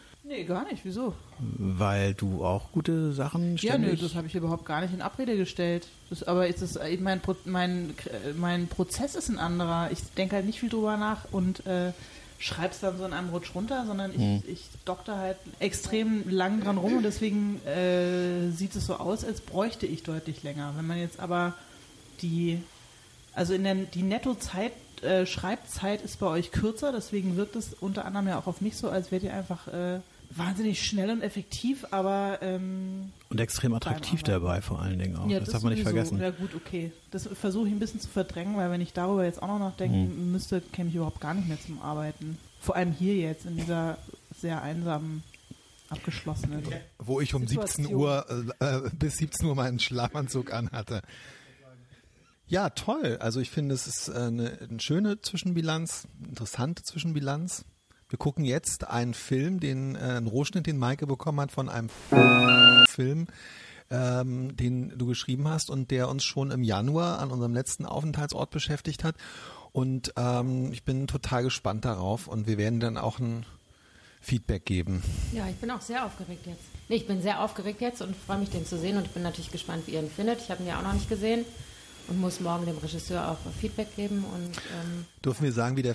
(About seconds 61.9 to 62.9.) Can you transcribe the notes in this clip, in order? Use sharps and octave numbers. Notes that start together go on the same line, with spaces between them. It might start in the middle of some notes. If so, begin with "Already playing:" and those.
C#3
B2 D#6
F6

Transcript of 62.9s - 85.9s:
Film, ähm, den du geschrieben hast und der uns schon im Januar an unserem letzten Aufenthaltsort beschäftigt hat. Und ähm, ich bin total gespannt darauf und wir werden dann auch ein Feedback geben. Ja, ich bin auch sehr aufgeregt jetzt. Nee, ich bin sehr aufgeregt jetzt und freue mich, den zu sehen und ich bin natürlich gespannt, wie ihr ihn findet. Ich habe ihn ja auch noch nicht gesehen und muss morgen dem Regisseur auch Feedback geben und ähm, Dürfen wir sagen, wie der